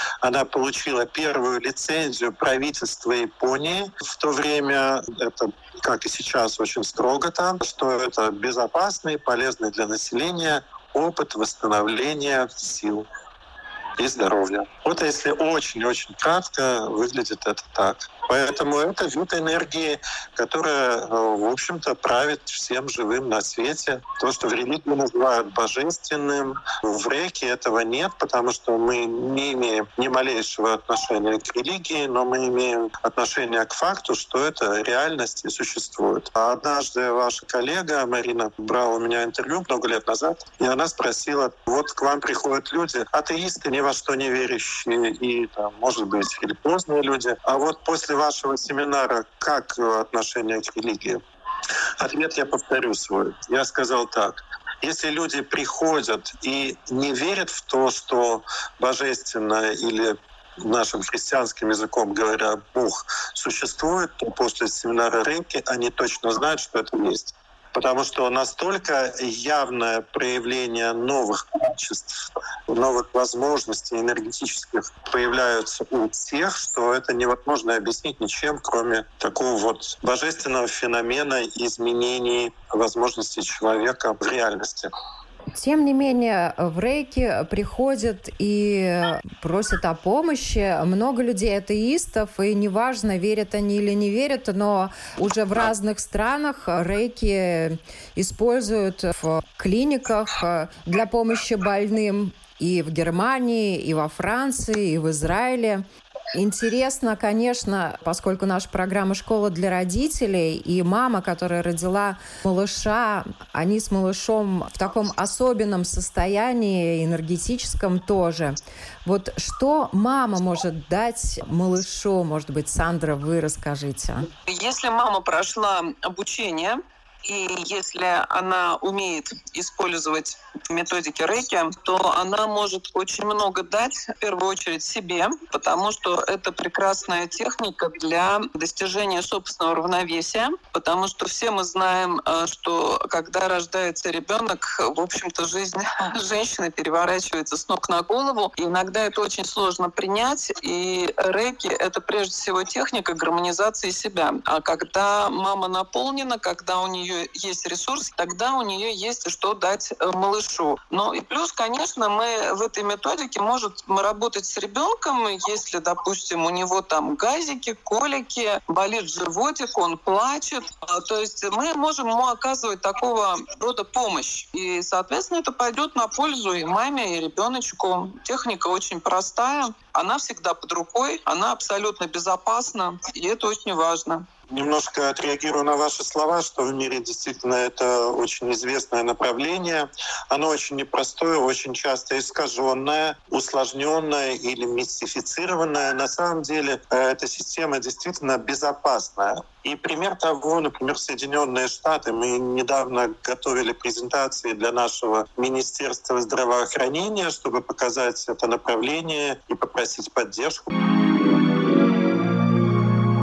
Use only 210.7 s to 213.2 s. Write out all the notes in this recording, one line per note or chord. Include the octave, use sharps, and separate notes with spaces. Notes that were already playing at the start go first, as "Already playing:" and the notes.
Already playing: F3 G#3 C4 D#4 C#6
E3 G3 B3 D4
F#3 A#3 C#4 E4 D6
A#2 F3 A#3
A#2 F3 G#3 C#6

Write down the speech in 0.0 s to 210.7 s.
Она получила первую лицензию правительства Японии. В то время это, как и сейчас, очень строго там, что это безопасный, полезный для населения опыт восстановления сил. И здоровья. Вот если очень-очень кратко, выглядит это так. Поэтому это вид энергии, которая, в общем-то, правит всем живым на свете. То, что в религии называют божественным, в реке этого нет, потому что мы не имеем ни малейшего отношения к религии, но мы имеем отношение к факту, что это реальность и существует. А однажды ваша коллега Марина брала у меня интервью много лет назад, и она спросила, вот к вам приходят люди, атеисты, ни во что не верящие, и, там, может быть, религиозные люди, а вот после вашего семинара как отношение к религии? Ответ я повторю свой. Я сказал так. Если люди приходят и не верят в то, что божественное или нашим христианским языком говоря, Бог существует, то после семинара Рейки они точно знают, что это есть потому что настолько явное проявление новых качеств, новых возможностей энергетических появляются у всех, что это невозможно объяснить ничем, кроме такого вот божественного феномена изменений возможностей человека в реальности. Тем не менее, в рейки приходят и просят о помощи. Много людей атеистов, и неважно, верят они или не верят, но уже в разных странах рейки используют в клиниках для помощи больным и в Германии, и во Франции, и в Израиле. Интересно, конечно, поскольку наша программа «Школа для родителей» и мама, которая родила малыша, они с малышом в таком особенном состоянии, энергетическом тоже. Вот что мама может дать малышу? Может быть, Сандра, вы расскажите. Если мама прошла обучение, и если она умеет использовать методики рейки, то она может очень много дать, в первую очередь, себе, потому что это прекрасная техника для достижения собственного равновесия, потому что все мы знаем, э, что когда рождается ребенок, в общем-то, жизнь женщины переворачивается с ног на голову. И иногда это очень сложно принять, и рейки— это прежде всего техника гармонизации себя. А когда мама наполнена, когда у нее есть ресурс, тогда у нее есть что дать э, малышу. Ну и плюс, конечно, мы в этой методике может мы работать с ребенком, если, допустим, у него там газики, колики, болит животик, он плачет. А, то есть мы можем ему оказывать такого рода помощь. И, соответственно, это пойдет на пользу и маме, и ребеночку. Техника очень простая, она всегда под рукой, она абсолютно безопасна, и это очень важно. Немножко отреагирую на ваши слова, что в мире действительно это очень известное направление. Оно очень непростое, очень часто искаженное, усложненное или мистифицированное. На самом деле э, эта система действительно безопасная. И пример того, например, Соединенные Штаты. Мы недавно готовили презентации для нашего Министерства здравоохранения, чтобы показать это направление и попросить поддержку,